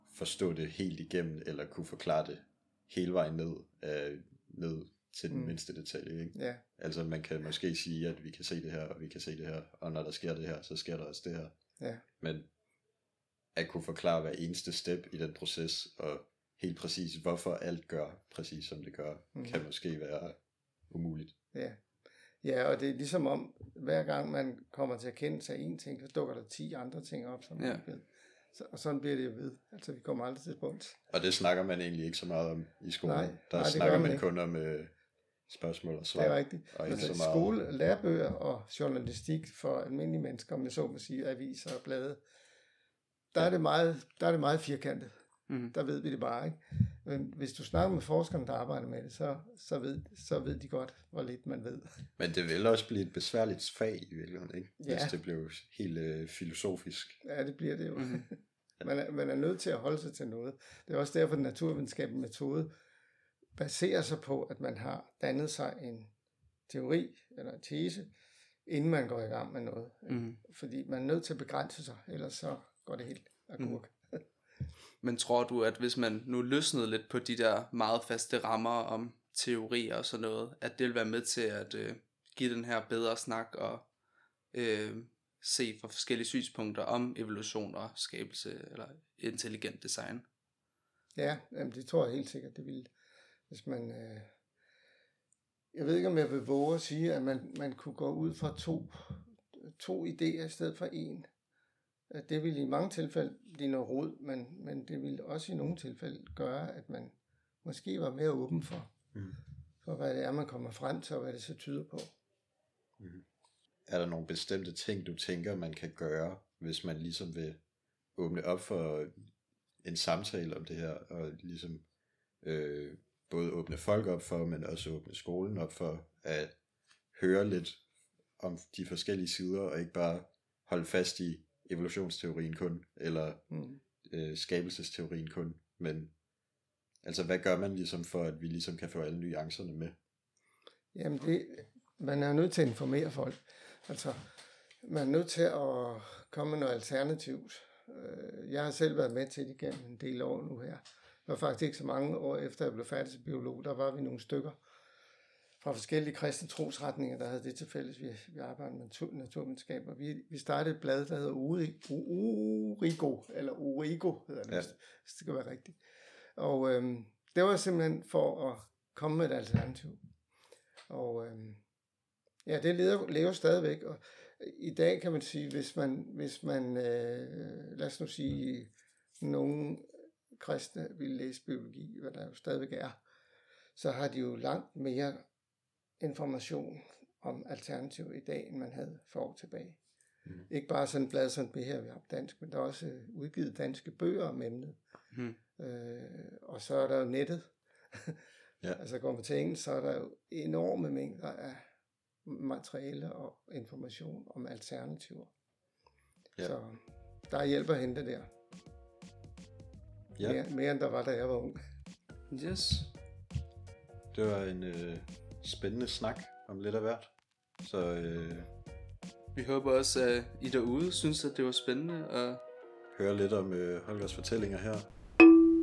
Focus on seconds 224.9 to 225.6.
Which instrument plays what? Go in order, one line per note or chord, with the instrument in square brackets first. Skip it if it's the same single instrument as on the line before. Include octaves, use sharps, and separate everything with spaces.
[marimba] E4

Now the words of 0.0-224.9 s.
forstå det helt igennem, eller kunne forklare det hele vejen ned, øh, ned til den Mm. mindste detalje. Ikke? Ja, Altså man kan måske sige, at vi kan se det her, og vi kan se det her, og når der sker det her, så sker der også det her. ja, Men at kunne forklare hver eneste step i den proces, og helt præcis hvorfor alt gør præcis som det gør, mm. kan måske være umuligt. ja. Ja, og det er ligesom om, hver gang man kommer til at kende sig en ting, så dukker der 10 andre ting op, som man Ja. ikke ved. Så, og sådan bliver det jo ved. Altså, vi kommer aldrig til bunds. Og det snakker man egentlig ikke så meget om i skolen. Nej, der nej, det snakker gør man man ikke. kun om øh, spørgsmål og svar. Det er rigtigt. Og ikke Altså, så meget... skole, lærebøger og journalistik for almindelige mennesker, med så må sige, aviser og blade, der er det meget, der er det meget firkantet. Mm. Der ved vi det bare ikke. Men hvis du snakker med forskerne, der arbejder med det, så, så, ved, så ved de godt, hvor lidt man ved. Men det vil også blive et besværligt fag i virkeligheden, ikke? Ja. Hvis det blev helt øh, filosofisk. Ja, det bliver det jo. Mhm. Man, er, man er nødt til at holde sig til noget. Det er også derfor, at den naturvidenskabelige metode baserer sig på, at man har dannet sig en teori eller en tese, inden man går i gang med noget. Mm. Fordi man er nødt til at begrænse sig, ellers så går det helt agurk. Mm. Men tror du, at hvis man nu løsnede lidt på de der meget faste rammer om teorier og sådan noget, at det vil være med til at øh, give den her bedre snak og øh, se fra forskellige synspunkter om evolution og skabelse eller intelligent design? Ja, jamen, det tror jeg helt sikkert, det ville. Hvis man... Øh... Jeg ved ikke, om jeg vil våge at sige, at man, man kunne gå ud fra to, to idéer i stedet for en. Det ville i mange tilfælde blive noget rod, men, men det ville også i nogle tilfælde gøre, at man måske var mere åben for, Mm. for hvad det er, man kommer frem til, og hvad det så tyder på. Er der nogle bestemte ting, du tænker, man kan gøre, hvis man ligesom vil åbne op for en samtale om det her, og ligesom øh, både åbne folk op for, men også åbne skolen op for at høre lidt om de forskellige sider, og ikke bare holde fast i evolutionsteorien kun, eller Mm. øh, skabelsesteorien kun, men altså hvad gør man ligesom for, at vi ligesom kan få alle nuancerne med? Jamen, det, man er nødt til at informere folk. Altså, man er nødt til at komme med noget alternativt. Øh, Jeg har selv været med til det gennem en del år nu her. Det var faktisk ikke så mange år efter, jeg blev færdig som biolog. Der var vi nogle stykker fra forskellige kristne trosretninger, der havde det til fælles. Vi, vi arbejder med natur, naturvidenskab, og vi, vi startede et blad, der hedder Urigo, eller Urigo hedder det, Ja. hvis det skal være rigtigt. Og øhm, det var simpelthen for at komme med et alternativ. Og øhm, ja, det lever, lever stadigvæk. Og i dag kan man sige, hvis man, hvis man øh, lad os nu sige, nogle kristne vil læse biologi, hvad der jo stadigvæk er, så har de jo langt mere information om alternativ i dag, end man havde for år tilbage. Mm. Ikke bare sådan blad som det her, vi har på dansk, men der er også øh, udgivet danske bøger om emnet. Mm. Øh, og så er der jo nettet. Ja. Altså går man til engelsk, så er der jo enorme mængder af materiale og information om alternativer. Ja. Så der er hjælp at hente der. Ja, Mere, mere end der var, da jeg var ung. Yes. det var en, øh, spændende snak om lidt af hvert. Så øh, Vi håber også, at I derude synes, at det var spændende. Og høre lidt om øh, Holgers fortællinger her,